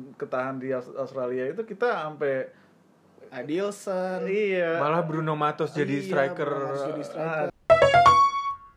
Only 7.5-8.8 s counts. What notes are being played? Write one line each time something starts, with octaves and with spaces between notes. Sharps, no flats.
E5
C#5
F5
C#6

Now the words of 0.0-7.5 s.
ketahan di Aus- Australia itu kita sampai Adilson iya. Malah Bruno Matos jadi Iya, striker, Bruno Matos jadi striker.